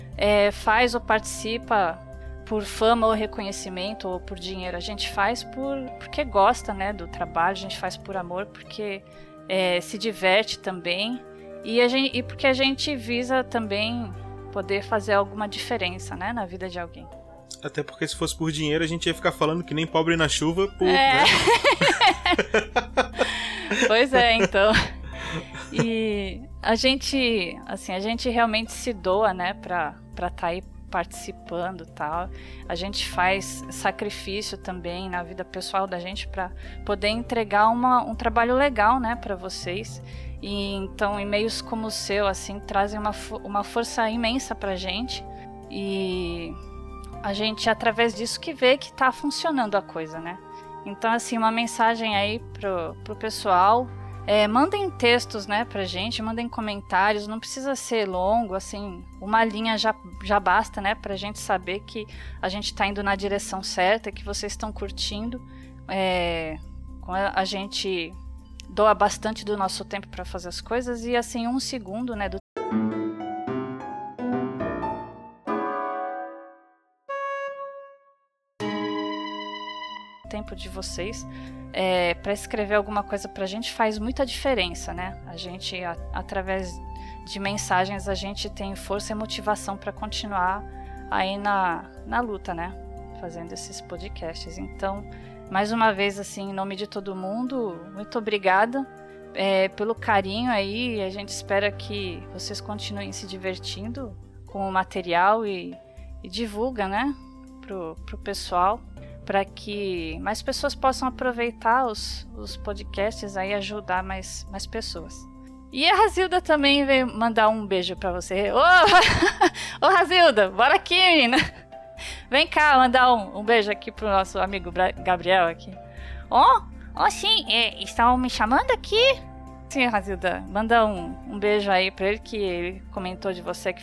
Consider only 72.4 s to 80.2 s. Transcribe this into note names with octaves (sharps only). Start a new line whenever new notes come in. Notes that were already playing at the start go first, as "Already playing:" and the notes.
A4
A2
E4
F#5
C3
G#5
B3
C3
A#1
A5
B3 D4 E4 G4 G#4 C#5 F#5
C#5
G#3 D#4 B5